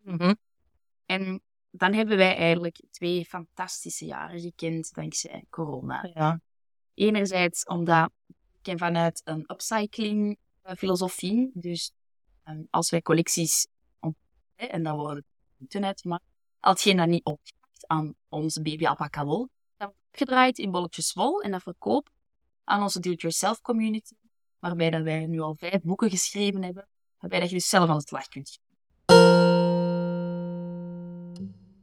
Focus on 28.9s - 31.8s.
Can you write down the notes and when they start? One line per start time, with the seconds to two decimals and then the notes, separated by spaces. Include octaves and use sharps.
29.09 F3 A#4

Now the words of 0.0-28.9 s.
mhm. En dan hebben wij eigenlijk twee fantastische jaren gekend dankzij corona. Ja. Enerzijds omdat ik vanuit een upcycling eh, filosofie, dus ehm, als wij collecties ontwikkelen, en dan worden punten uitgemaakt, als je dat niet opgepakt aan onze baby alpaca wol, dat wordt opgedraaid in bolletjes wol en dat verkoopt aan onze do-it-yourself community, waarbij dat wij nu al vijf boeken geschreven hebben, waarbij dat je dus zelf aan het slag kunt gaan.